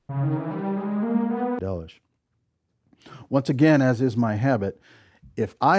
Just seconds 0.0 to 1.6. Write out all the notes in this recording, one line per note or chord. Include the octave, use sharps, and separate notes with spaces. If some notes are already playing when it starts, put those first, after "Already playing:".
C#3
D#3
E3
G3
G#3
A#3
B3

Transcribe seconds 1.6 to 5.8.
Delitzsch. Once again, as is my habit, if I